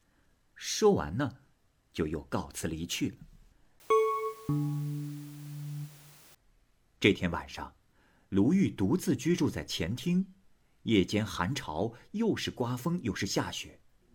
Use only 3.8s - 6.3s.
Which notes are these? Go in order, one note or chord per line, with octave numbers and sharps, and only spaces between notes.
A4 C#6
D3